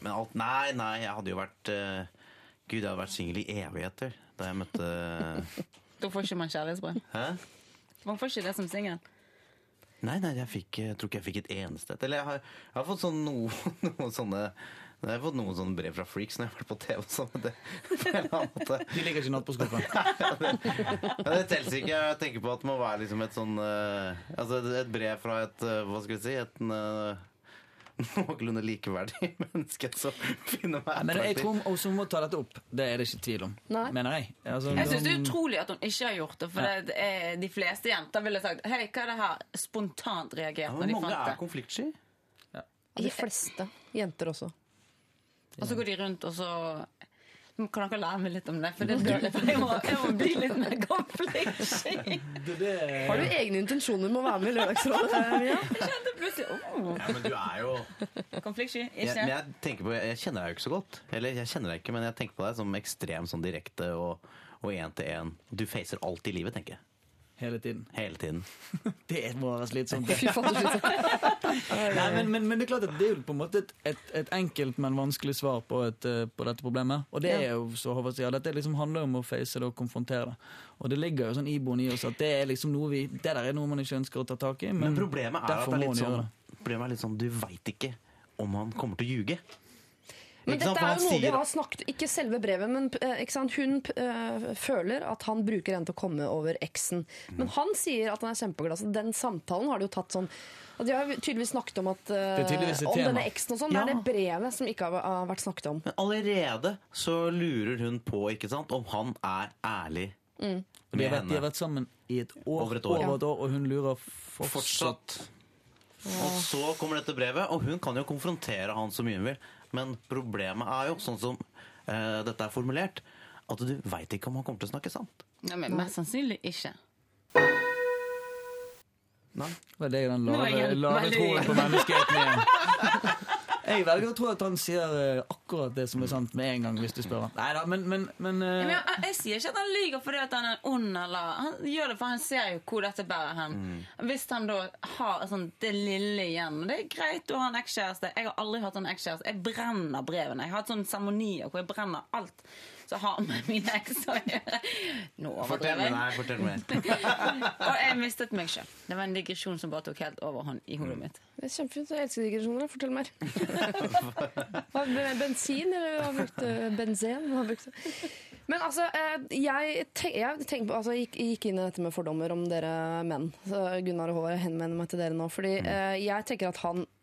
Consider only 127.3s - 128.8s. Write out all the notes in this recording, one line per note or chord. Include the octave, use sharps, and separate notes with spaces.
B4 A#6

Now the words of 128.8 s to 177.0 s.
Nei. Det det den er lave, lave troen på menneskeheten igjen? Jeg velger å tro at han sier eh, akkurat det som er sant med en gang, hvis du spør ham. Neida, men, men, men, uh... Ja, men jeg, jeg sier ikke at han lyver fordi at han er ond, eller Han gjør det for han ser jo hvor dette bærer hen. Hvis han da har sånn, det lille igjen Det er greit å ha en ekskjæreste. Jeg har aldri hatt en ekskjæreste. Jeg brenner brevene. Jeg har hatt sånn seremonier hvor jeg brenner alt som har med mine eks å gjøre. Nå Fortell meg, jeg. fortell meg. Og jeg mistet meg sjøl. Det var en digresjon som bare tok helt overhånd i hodet mitt. Det er kjempefint. Jeg elsker digresjoner. Fortell mer. Bensin, eller hva brukte benzen? Hva brukte? Men altså, eh, jeg, tenk, jeg tenk, altså, gikk, gikk inn i dette med fordommer om dere menn. Så Gunnar og Håvard, jeg henvender meg til dere nå. Fordi eh, jeg tenker at han,